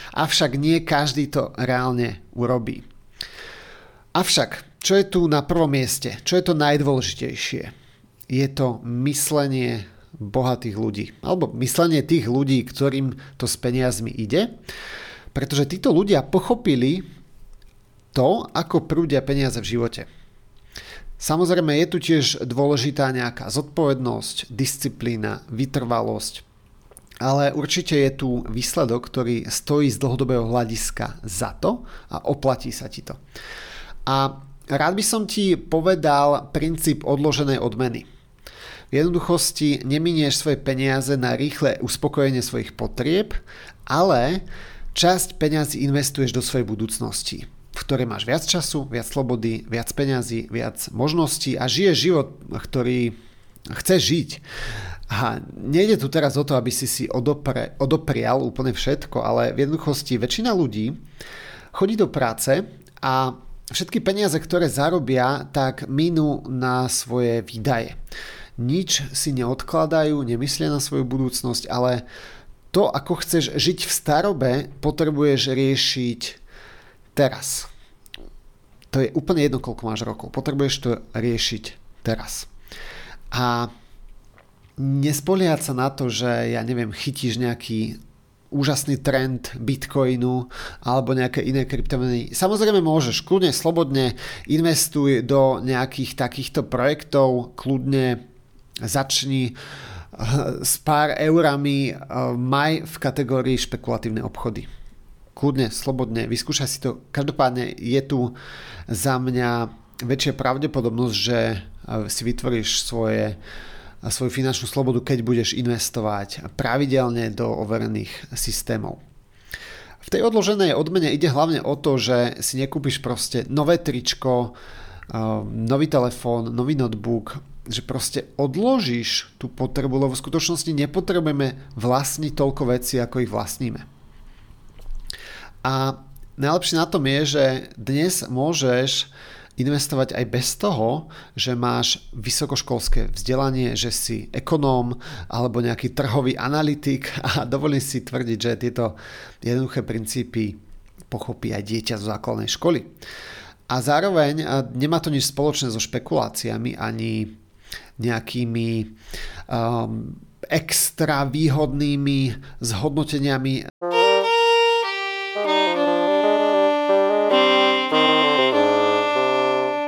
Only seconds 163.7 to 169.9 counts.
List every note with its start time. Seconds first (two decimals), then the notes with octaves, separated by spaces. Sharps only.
163.82 F3
163.92 A#4
164.03 G3
164.23 A#4
164.85 G4
165.36 G#3
165.46 G3 D#4
165.67 F3
165.76 D4
165.87 F3
166.08 G3
166.23 G#3
166.39 G#3
166.54 G3
166.89 G3
167.10 G#3
167.31 G3 C4
167.91 D#3 C4
168.08 D#3
168.23 D3
168.38 C3
168.53 G#2 D4
169.15 C3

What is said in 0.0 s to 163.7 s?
avšak nie každý to reálne urobí. Avšak čo je tu na prvom mieste? Čo je to najdôležitejšie? Je to myslenie bohatých ľudí. Alebo myslenie tých ľudí, ktorým to s peniazmi ide. Pretože títo ľudia pochopili to, ako prúdia peniaze v živote. Samozrejme je tu tiež dôležitá nejaká zodpovednosť, disciplína, vytrvalosť, ale určite je tu výsledok, ktorý stojí z dlhodobého hľadiska za to a oplatí sa ti to. A Rád by som ti povedal princíp odloženej odmeny. V jednoduchosti neminieš svoje peniaze na rýchle uspokojenie svojich potrieb, ale časť peňazí investuješ do svojej budúcnosti, v ktorej máš viac času, viac slobody, viac peňazí, viac možností a žiješ život, ktorý chceš žiť. A nejde tu teraz o to, aby si si odopre, odoprial úplne všetko, ale v jednoduchosti väčšina ľudí chodí do práce a všetky peniaze, ktoré zarobia, tak minú na svoje výdaje. Nič si neodkladajú, nemyslia na svoju budúcnosť, ale to, ako chceš žiť v starobe, potrebuješ riešiť teraz. To je úplne jedno, koľko máš rokov. Potrebuješ to riešiť teraz. A nespoliehať sa na to, že ja neviem, chytíš nejaký úžasný trend Bitcoinu alebo nejaké iné kryptomeny. Samozrejme môžeš, kľudne, slobodne investuj do nejakých takýchto projektov, kľudne začni eh, s pár eurami, eh, maj v kategórii špekulatívne obchody. Kľudne, slobodne, vyskúšaj si to. Každopádne je tu za mňa väčšia pravdepodobnosť, že eh, si vytvoríš svoje svoju finančnú slobodu, keď budeš investovať pravidelne do overených systémov. V tej odloženej odmene ide hlavne o to, že si nekúpiš proste nové tričko, nový telefón, nový notebook, že proste odložíš tú potrebu, lebo v skutočnosti nepotrebujeme vlastniť toľko vecí, ako ich vlastníme. A najlepšie na tom je, že dnes môžeš investovať aj bez toho, že máš vysokoškolské vzdelanie, že si ekonóm alebo nejaký trhový analytik a dovolím si tvrdiť, že tieto jednoduché princípy pochopí aj dieťa zo základnej školy. A zároveň nemá to nič spoločné so špekuláciami ani nejakými um, extra výhodnými zhodnoteniami